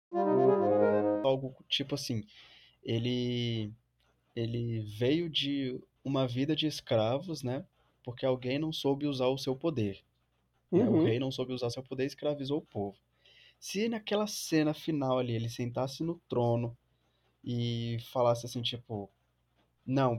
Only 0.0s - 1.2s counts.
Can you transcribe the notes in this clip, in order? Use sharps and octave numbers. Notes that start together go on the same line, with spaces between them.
G3 F4
D#4
C3
F4
G3 G#4
G#2 F4
G#4
G#3
A#4
G#2 C5
D#4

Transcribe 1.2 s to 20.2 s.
algo tipo assim, ele ele veio de uma vida de escravos, né? Porque alguém não soube usar o seu poder. né? O Uhum. rei não soube usar seu poder e escravizou o povo. Se naquela cena final ali ele sentasse no trono e falasse assim, tipo, não,